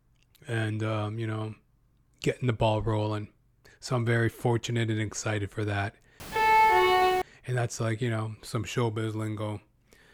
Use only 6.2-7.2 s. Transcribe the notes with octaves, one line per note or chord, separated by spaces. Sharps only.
A4
F#4